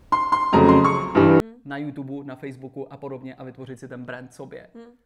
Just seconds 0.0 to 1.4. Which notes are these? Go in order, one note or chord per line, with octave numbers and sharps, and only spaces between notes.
C6
C6
F2 C#3 F#3 A3 A#5
C6
C#6
G2 E3 G3